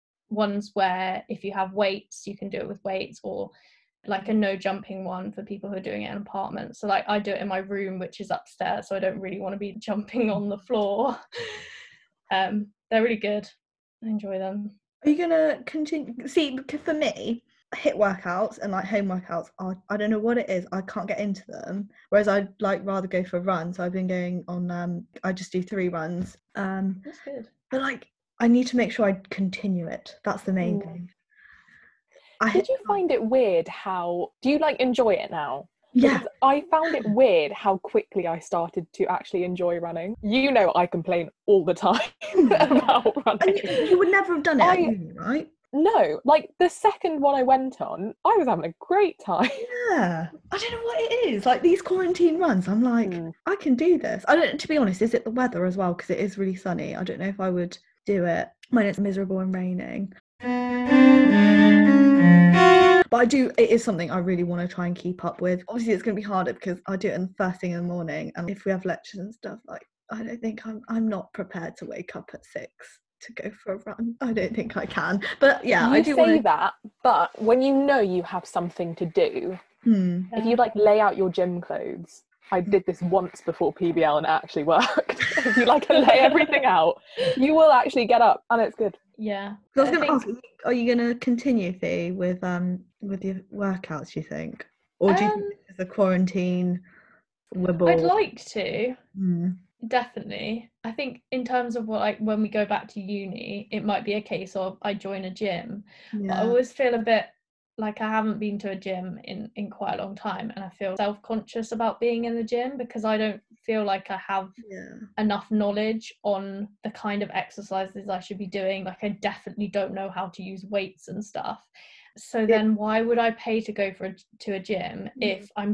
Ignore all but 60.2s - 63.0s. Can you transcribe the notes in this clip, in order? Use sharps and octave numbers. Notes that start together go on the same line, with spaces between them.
B3
C4 D4
G#3 D4
C#4
F3
F4 F#4